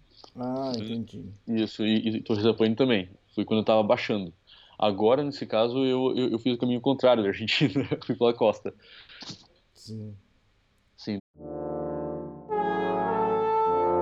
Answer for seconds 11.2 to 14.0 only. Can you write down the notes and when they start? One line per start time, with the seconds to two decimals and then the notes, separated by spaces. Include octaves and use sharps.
11.35 D#2 D3 F3
12.50 A1 A2 F#3 G#4
13.08 A4
13.67 F2 D3 F3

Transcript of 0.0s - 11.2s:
Ah, entendi. Isso, e, e Torres del Paine também. Fui quando eu tava baixando. Agora, nesse caso, eu, eu, eu fiz o caminho contrário da Argentina, fui pela costa. Sim. Sim,